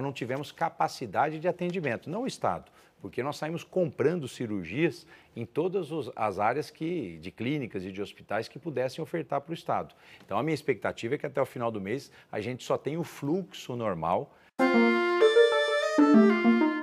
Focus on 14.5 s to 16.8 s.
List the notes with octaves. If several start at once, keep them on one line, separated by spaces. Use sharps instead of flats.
C4 F4
A#3
A4 D5
A#4
A4
A4
D#5
D4 A4
A3 G4
F4
A#3
D#4